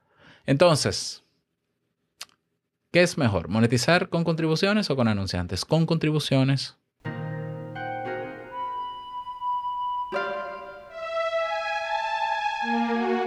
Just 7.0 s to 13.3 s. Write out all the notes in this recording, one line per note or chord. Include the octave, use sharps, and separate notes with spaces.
A#2 D#3 A#3 C4 D#4 A#4
C5 F#5 G5
C4 F#4 G#4 A#4 F5
B5
G4 D5 F5 C6
E5
G#5
A5
G#5
A#3
F#4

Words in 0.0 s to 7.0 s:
Entonces, ¿qué es mejor? ¿Monetizar con contribuciones o con anunciantes? Con contribuciones